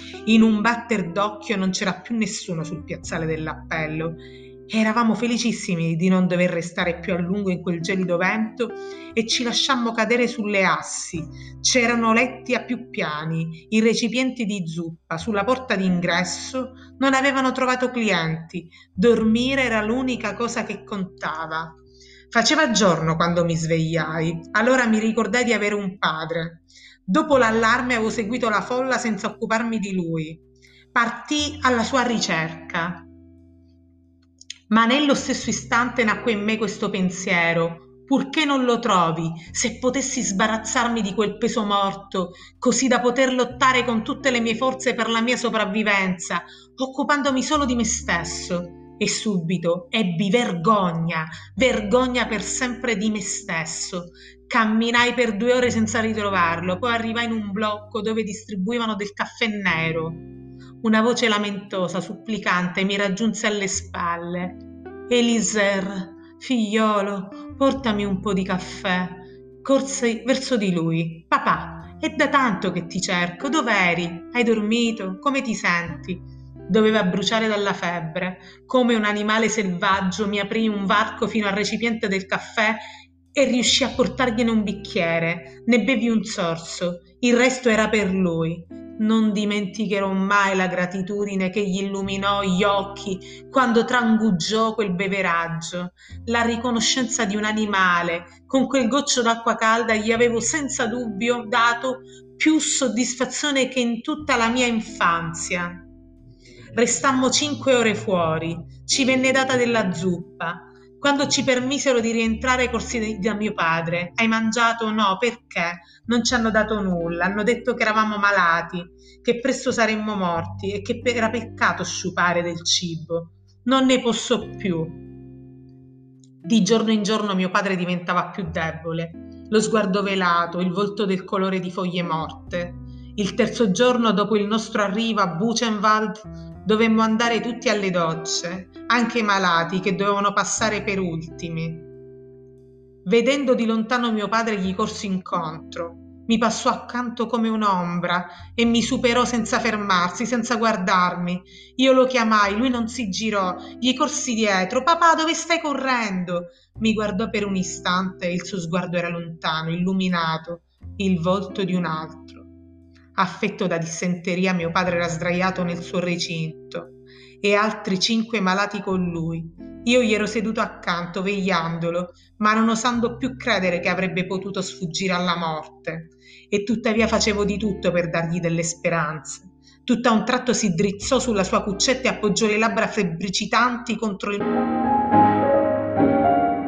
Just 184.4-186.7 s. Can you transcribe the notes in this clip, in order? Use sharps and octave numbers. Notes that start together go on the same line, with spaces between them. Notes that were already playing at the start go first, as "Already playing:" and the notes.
Already playing: A#2 F3 C4 D#4 G#4
G5
G#5
G#2 F3 G#3 C4 D#4 G#5
C#5
D#5
G2 D#3 A#3 C#4 G5
F5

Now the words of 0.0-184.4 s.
In un batter d'occhio non c'era più nessuno sul piazzale dell'appello Eravamo felicissimi di non dover restare più a lungo in quel gelido vento e ci lasciammo cadere sulle assi. C'erano letti a più piani, i recipienti di zuppa sulla porta d'ingresso non avevano trovato clienti. Dormire era l'unica cosa che contava. Faceva giorno quando mi svegliai, allora mi ricordai di avere un padre. Dopo l'allarme avevo seguito la folla senza occuparmi di lui. Partì alla sua ricerca ma nello stesso istante nacque in me questo pensiero purché non lo trovi, se potessi sbarazzarmi di quel peso morto, così da poter lottare con tutte le mie forze per la mia sopravvivenza, occupandomi solo di me stesso. E subito ebbi vergogna, vergogna per sempre di me stesso. Camminai per due ore senza ritrovarlo, poi arrivai in un blocco dove distribuivano del caffè nero. Una voce lamentosa, supplicante, mi raggiunse alle spalle. Eliser, figliolo, portami un po' di caffè. Corsi verso di lui. Papà, è da tanto che ti cerco. Dov'eri? Hai dormito? Come ti senti? Doveva bruciare dalla febbre. Come un animale selvaggio mi aprì un varco fino al recipiente del caffè e riuscì a portargliene un bicchiere. Ne bevi un sorso. Il resto era per lui non dimenticherò mai la gratitudine che gli illuminò gli occhi quando trangugiò quel beveraggio, la riconoscenza di un animale, con quel goccio d'acqua calda gli avevo senza dubbio dato più soddisfazione che in tutta la mia infanzia. Restammo cinque ore fuori, ci venne data della zuppa, quando ci permisero di rientrare corsi da mio padre, hai mangiato? No, perché? Non ci hanno dato nulla, hanno detto che eravamo malati, che presto saremmo morti e che era peccato sciupare del cibo. Non ne posso più. Di giorno in giorno mio padre diventava più debole, lo sguardo velato, il volto del colore di foglie morte. Il terzo giorno dopo il nostro arrivo a Buchenwald Dovemmo andare tutti alle docce, anche i malati che dovevano passare per ultimi. Vedendo di lontano mio padre gli corsi incontro. Mi passò accanto come un'ombra e mi superò senza fermarsi, senza guardarmi. Io lo chiamai, lui non si girò, gli corsi dietro. Papà, dove stai correndo? Mi guardò per un istante e il suo sguardo era lontano, illuminato, il volto di un altro. Affetto da dissenteria, mio padre era sdraiato nel suo recinto. e altri cinque malati con lui. Io gli ero seduto accanto, vegliandolo, ma non osando più credere che avrebbe potuto sfuggire alla morte. E tuttavia facevo di tutto per dargli delle speranze. Tutta un tratto si drizzò sulla sua cuccetta e appoggiò le labbra febbricitanti contro il